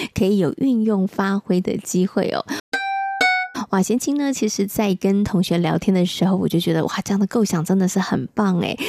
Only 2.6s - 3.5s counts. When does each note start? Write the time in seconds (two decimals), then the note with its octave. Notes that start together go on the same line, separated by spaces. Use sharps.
2.73 G5
3.21 F#5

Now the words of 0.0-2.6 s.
可以有运用发挥的机会哦。